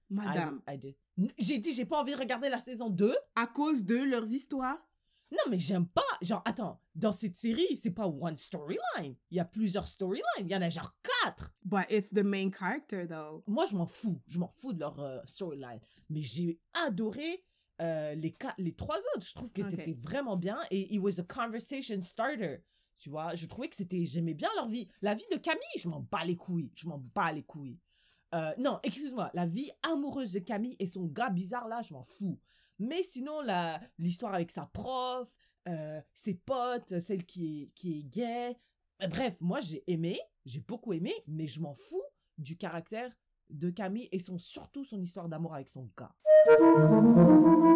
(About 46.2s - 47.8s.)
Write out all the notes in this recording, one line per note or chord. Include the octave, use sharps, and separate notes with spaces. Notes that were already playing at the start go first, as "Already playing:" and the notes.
D#5
A#4
E4
D#3
A3
A#3
F3
D#4
E4
E4